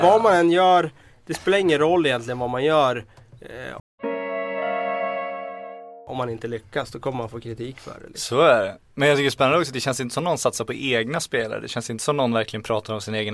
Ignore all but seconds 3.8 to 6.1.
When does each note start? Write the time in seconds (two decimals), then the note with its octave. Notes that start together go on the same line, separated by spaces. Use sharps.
4.03 G3 C#4 A#4 C#5 E5
4.58 D#5 F5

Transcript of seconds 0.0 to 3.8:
Vad man än gör, det spelar ingen roll egentligen vad man gör. Eh,